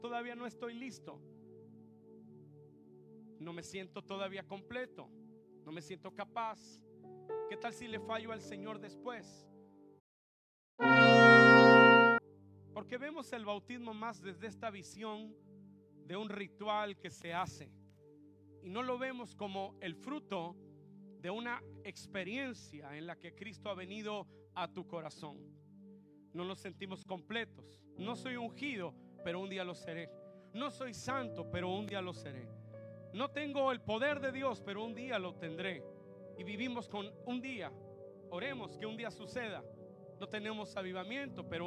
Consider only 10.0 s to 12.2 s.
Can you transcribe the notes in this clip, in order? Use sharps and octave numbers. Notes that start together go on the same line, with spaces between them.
C3 A#3 C4 A#4